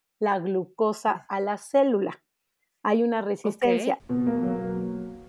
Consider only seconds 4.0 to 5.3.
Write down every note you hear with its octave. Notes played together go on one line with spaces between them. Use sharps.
B2
A#3
F#3